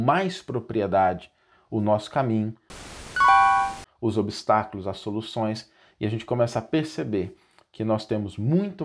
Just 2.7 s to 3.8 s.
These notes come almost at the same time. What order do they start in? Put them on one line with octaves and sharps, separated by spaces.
F#6 C#6 B5 G5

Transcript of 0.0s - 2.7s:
mais propriedade o nosso caminho,